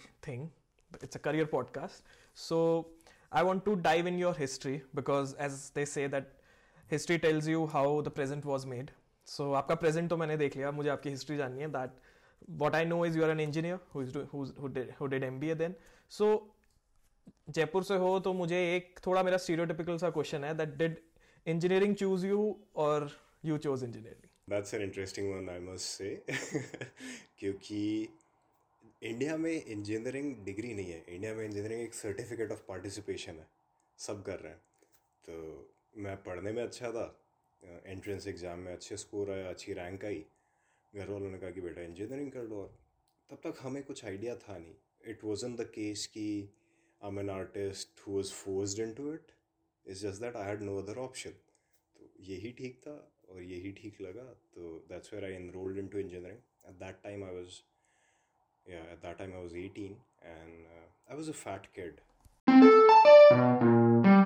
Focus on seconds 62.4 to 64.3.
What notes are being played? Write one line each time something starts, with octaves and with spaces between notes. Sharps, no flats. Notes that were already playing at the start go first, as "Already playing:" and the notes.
C4
A4
A5
D5
B2
A#2
G3